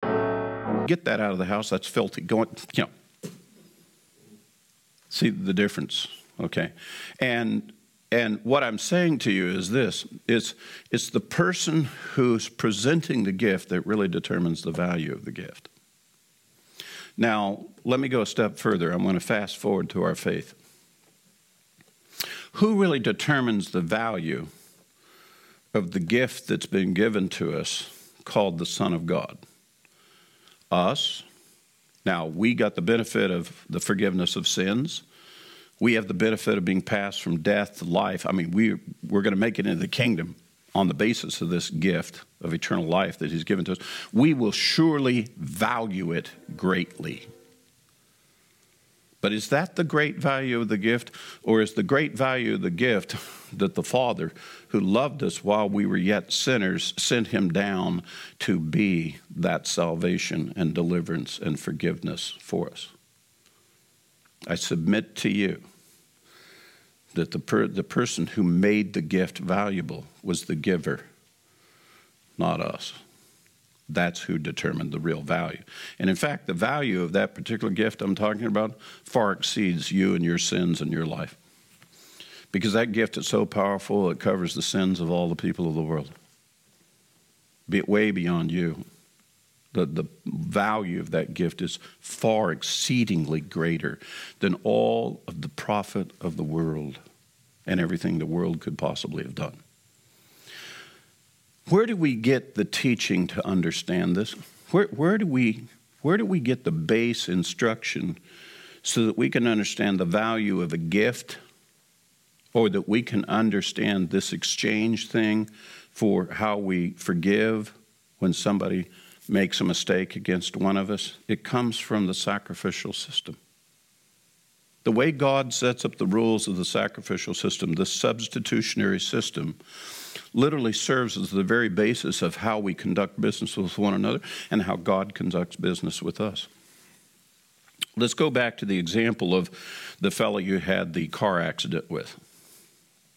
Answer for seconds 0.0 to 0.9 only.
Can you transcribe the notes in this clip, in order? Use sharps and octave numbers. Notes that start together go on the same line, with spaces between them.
B1 A2 F#3 A3 C#4
A2 F#3 B3 D#4